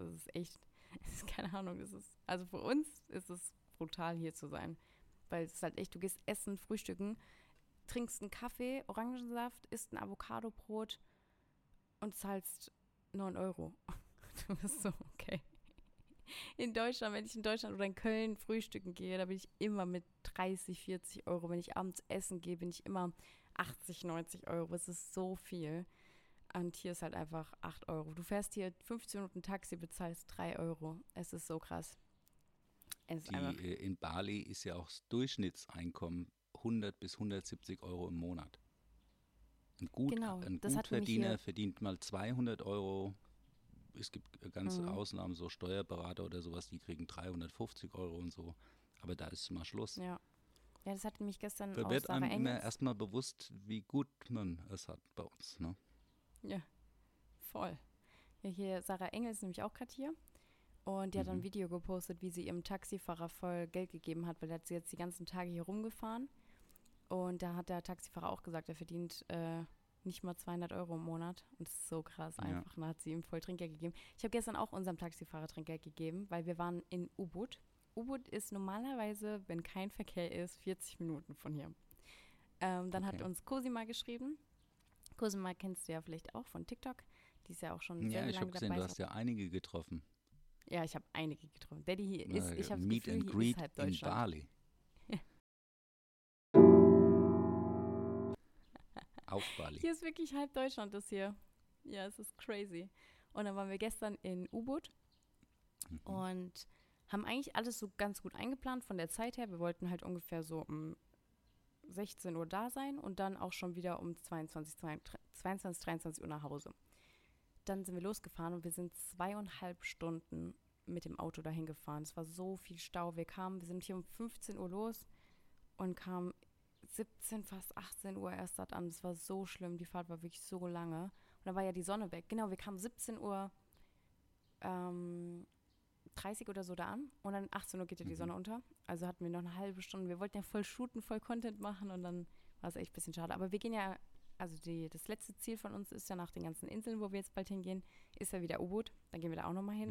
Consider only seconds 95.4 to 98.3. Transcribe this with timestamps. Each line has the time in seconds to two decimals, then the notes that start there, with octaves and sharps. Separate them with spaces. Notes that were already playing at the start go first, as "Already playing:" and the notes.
96.54 F#2 A#2 F3 G3 E4